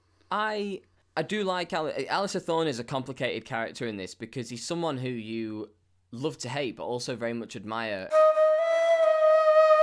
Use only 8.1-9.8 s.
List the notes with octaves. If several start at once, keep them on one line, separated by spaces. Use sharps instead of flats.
D#5
D#5
E5
D#5